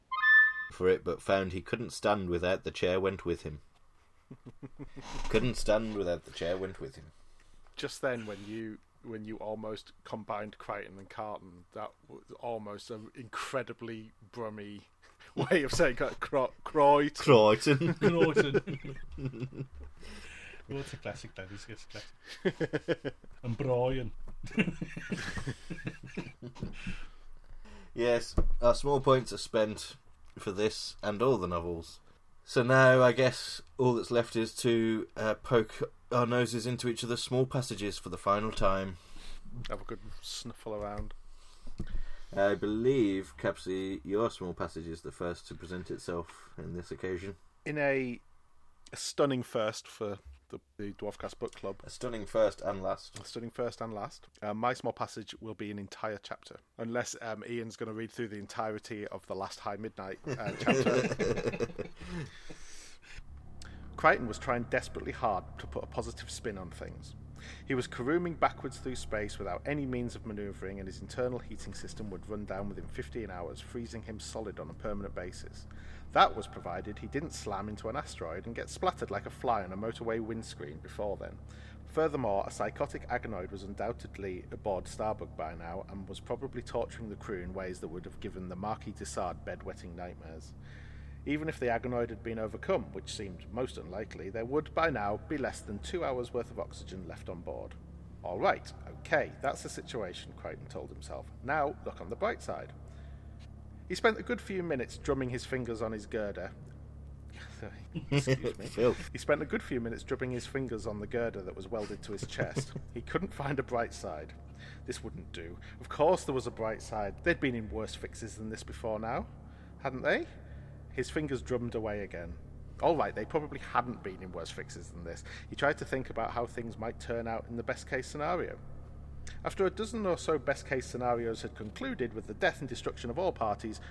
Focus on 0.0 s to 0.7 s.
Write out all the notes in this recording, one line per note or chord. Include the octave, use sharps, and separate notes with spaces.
C6
D#6
A6